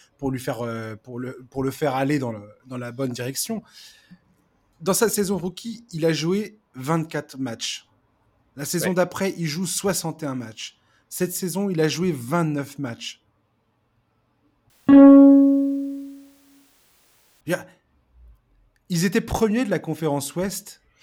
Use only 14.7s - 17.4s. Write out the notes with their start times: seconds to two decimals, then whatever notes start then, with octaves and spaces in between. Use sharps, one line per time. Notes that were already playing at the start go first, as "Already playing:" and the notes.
14.89 C#4 C#5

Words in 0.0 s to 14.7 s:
pour lui faire euh, pour le pour le faire aller dans le, dans la bonne direction. Dans sa saison rookie, il a joué 24 matchs. La saison d'après, il joue 61 matchs. Cette saison, il a joué 29 matchs.